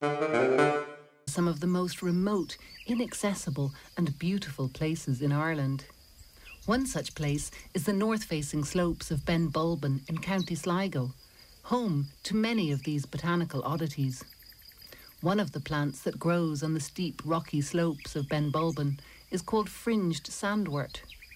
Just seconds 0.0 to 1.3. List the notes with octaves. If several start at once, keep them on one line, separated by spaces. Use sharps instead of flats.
D3
D#3
A#2
C3
C3
D3